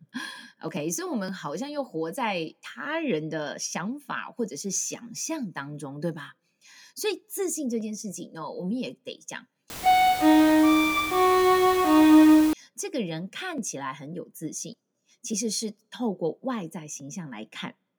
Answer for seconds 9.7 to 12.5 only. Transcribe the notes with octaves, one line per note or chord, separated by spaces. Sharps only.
F#5
D#4
D6
F#4
D#4